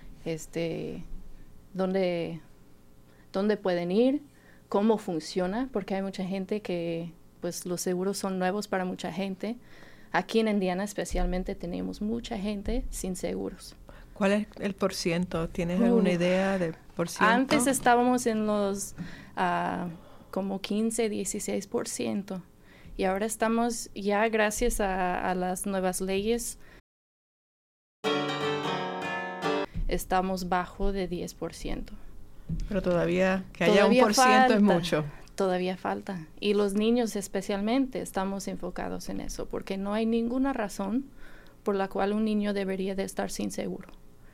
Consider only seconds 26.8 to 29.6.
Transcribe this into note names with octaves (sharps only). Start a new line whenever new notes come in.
D3 C#4 F#4 A#4 D5 E5
G4 G5 A#5
A3 G4 A4
F#3 A#3 C4 D#5
F#3 F4
G3 A3 A#3 D4 G4 F5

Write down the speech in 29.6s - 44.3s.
estamos bajo de 10%. Pero todavía que haya un por ciento es mucho. Todavía falta. Y los niños especialmente estamos enfocados en eso, porque no hay ninguna razón por la cual un niño debería de estar sin seguro.